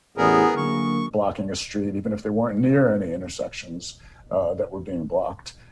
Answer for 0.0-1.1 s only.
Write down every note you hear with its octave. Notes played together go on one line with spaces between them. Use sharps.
A1 E2 B3 G#4 A#4
D3 F#3 A#3 C#6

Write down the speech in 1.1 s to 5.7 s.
blocking a street, even if they weren't near any intersections uh, that were being blocked.